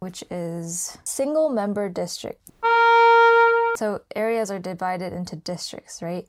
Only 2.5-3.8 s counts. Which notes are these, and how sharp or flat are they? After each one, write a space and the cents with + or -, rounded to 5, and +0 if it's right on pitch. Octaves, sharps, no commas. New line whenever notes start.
A#4 -10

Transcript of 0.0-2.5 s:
which is single member district.